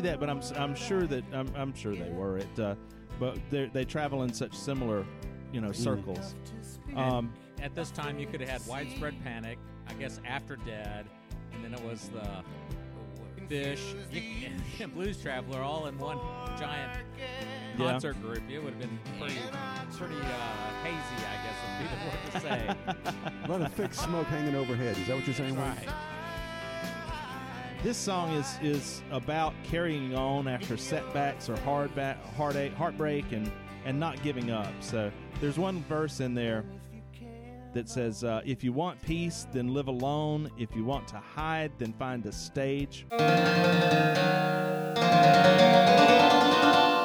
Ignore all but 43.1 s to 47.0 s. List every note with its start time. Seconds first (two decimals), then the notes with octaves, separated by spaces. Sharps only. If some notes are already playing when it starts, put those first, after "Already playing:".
Already playing: A#3
43.19 D#3
43.28 F3
43.37 D#3
43.46 F3
43.55 D#3
43.64 F3
43.72 D#3
43.81 F3
43.91 D#3
44.15 D#3 F#3
44.96 A#3
45.01 F3 G#3
45.12 D#3
45.23 D#3 F#3
45.34 D#3 F#3
45.44 F#3 A#3
45.58 F#3 A#3
45.73 F#3 A#3
45.87 G#3 B3
45.97 A#3 D4
46.08 B3 D#4
46.19 D4 F4
46.30 D4 F4
46.41 D4 F4
46.51 D#4 F#4
46.62 D4 F4
46.73 D4 F4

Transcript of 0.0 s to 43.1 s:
that, but I'm s- I'm sure that I'm, I'm sure they were. It, uh, but they they travel in such similar, you know, circles. Um, At this time, you could have had widespread panic. I guess after Dead, and then it was the Phish, and Blues Traveler, all in one giant concert group. It would have been pretty, pretty uh, hazy, I guess, would be the word to say. A lot of thick smoke hanging overhead. Is that what you're saying? Wayne? right. This song is is about carrying on after setbacks or hard ba- heartache, heartbreak, and and not giving up. So there's one verse in there that says, uh, "If you want peace, then live alone. If you want to hide, then find a stage,"